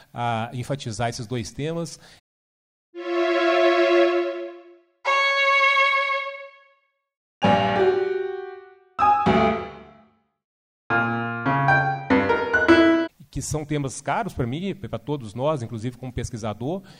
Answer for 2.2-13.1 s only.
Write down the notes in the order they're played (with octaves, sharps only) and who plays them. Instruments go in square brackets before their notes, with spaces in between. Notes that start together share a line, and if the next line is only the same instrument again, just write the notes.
[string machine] F4 C#5 E5
[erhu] C#5
[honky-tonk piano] A#1 G2 D5 G#5 F7
F#4 G4
G#5 D#6 E6
D2 G2 A3
[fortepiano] A#2
C#3
G5
G2
A#4
F#6
E4